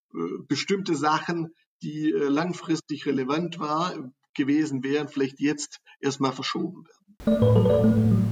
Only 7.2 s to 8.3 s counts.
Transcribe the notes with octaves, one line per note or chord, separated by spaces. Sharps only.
A3 D5
A2 B4
F#3 A4
B4
A2 D5
A3
A2
F#3